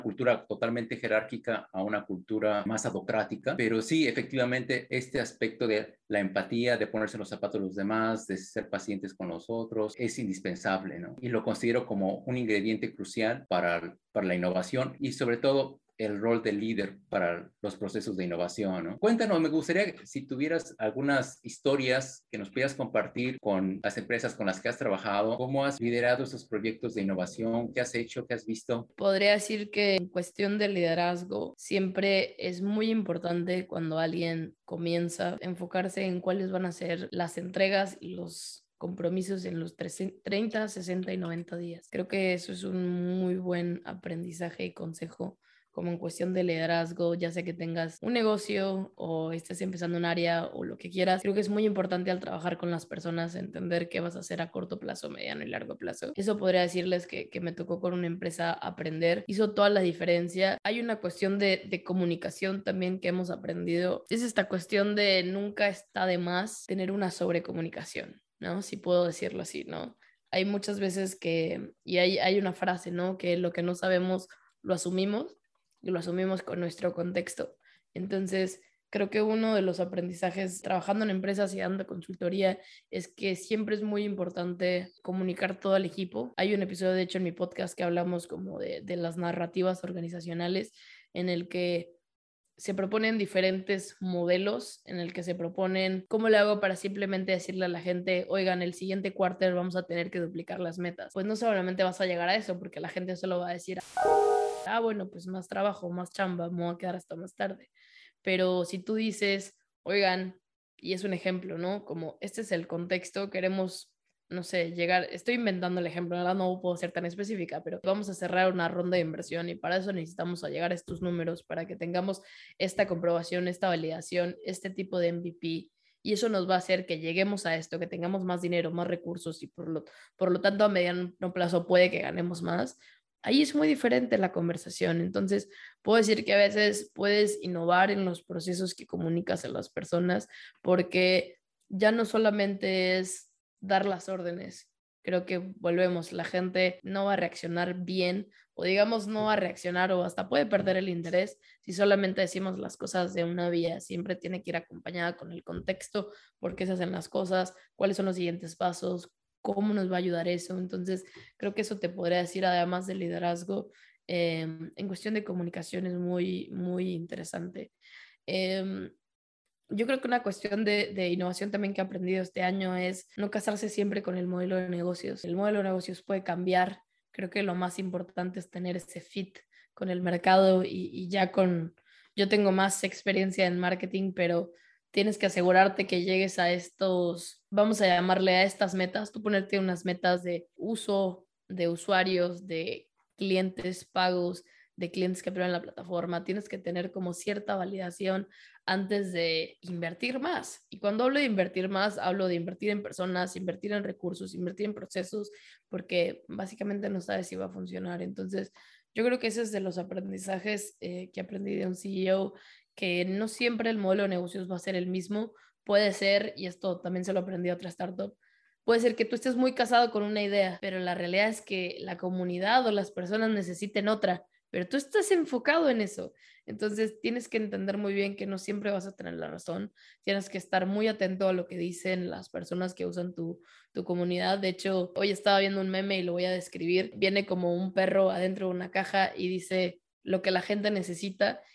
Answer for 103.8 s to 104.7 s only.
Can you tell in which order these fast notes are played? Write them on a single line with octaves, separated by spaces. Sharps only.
F#5 G5 D#5 G#4 A#4